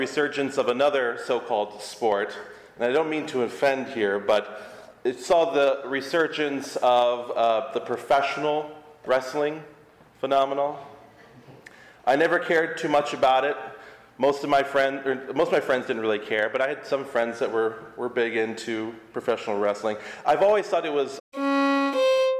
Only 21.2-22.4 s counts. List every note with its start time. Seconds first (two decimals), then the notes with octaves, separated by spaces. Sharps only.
21.37 C#4
21.96 C5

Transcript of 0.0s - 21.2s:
resurgence of another so called sport. And I don't mean to offend here, but it saw the resurgence of uh, the professional wrestling phenomenon. I never cared too much about it. Most of my friends, most of my friends didn't really care, but I had some friends that were, were big into professional wrestling. I've always thought it was